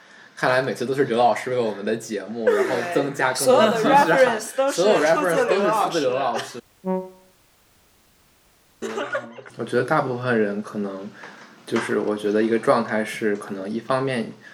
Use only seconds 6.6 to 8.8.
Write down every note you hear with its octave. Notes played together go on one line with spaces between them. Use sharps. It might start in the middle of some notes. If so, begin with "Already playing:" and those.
F#3